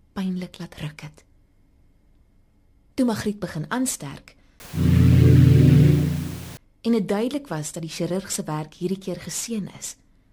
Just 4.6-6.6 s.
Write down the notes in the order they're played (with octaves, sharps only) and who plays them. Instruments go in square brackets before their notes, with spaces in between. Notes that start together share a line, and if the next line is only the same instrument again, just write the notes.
[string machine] F2 B2 D3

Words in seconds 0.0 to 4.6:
pynlik laat ruk het. Toe Magriet begin aansterk